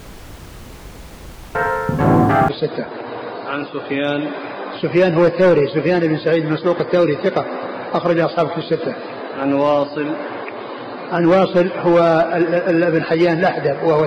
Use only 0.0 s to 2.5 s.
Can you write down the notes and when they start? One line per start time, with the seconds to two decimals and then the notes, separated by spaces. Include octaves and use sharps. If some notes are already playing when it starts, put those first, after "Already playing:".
1.55 A4 A#4 C5 F5
1.99 A1 B2 D3 C#5
2.29 D4 G4 G#4 E5 F5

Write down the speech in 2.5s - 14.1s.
الستة. عن سفيان. سفيان هو الثوري سفيان بن سعيد مسروق الثوري ثقة أخرج أصحابه في الستة. عن واصل. عن واصل هو ابن حيان الأحدب وهو